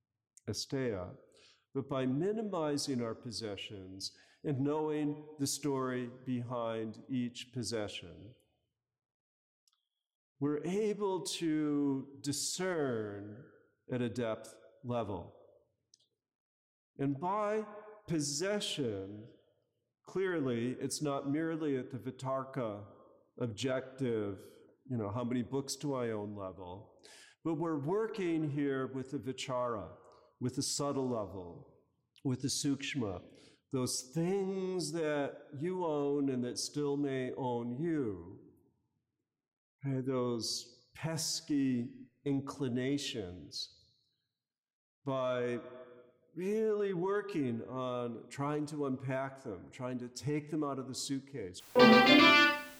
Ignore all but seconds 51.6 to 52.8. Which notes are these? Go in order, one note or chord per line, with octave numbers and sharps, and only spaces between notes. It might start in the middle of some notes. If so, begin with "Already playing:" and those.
B3
A3 G4
B3
G4
C4
D4 F4
D4 E4